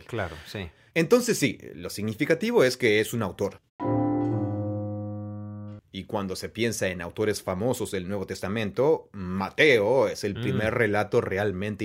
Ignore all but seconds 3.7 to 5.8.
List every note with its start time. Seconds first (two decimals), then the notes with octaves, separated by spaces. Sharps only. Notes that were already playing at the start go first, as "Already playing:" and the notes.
3.80 D#1 C4 D4 F4 B5
4.31 G#2